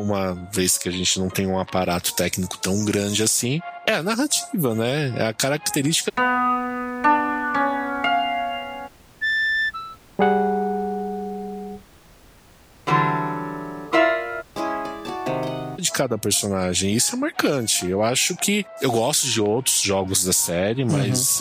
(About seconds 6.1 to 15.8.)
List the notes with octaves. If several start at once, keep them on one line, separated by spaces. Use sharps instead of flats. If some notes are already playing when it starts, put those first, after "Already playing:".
B3
D4
C#4
F5
A6
E6
G3 G#4 F#5
D3 E3 F#3 G3 C4 D4
E4 F4 A#4 D5 E5 F5
G#3 C#4 E4 G#4
D5
F#4 D5 A5
C3 D#3
D#5 F#5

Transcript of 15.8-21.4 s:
de cada personagem. Isso é marcante. Eu acho que eu gosto de outros jogos da série, mas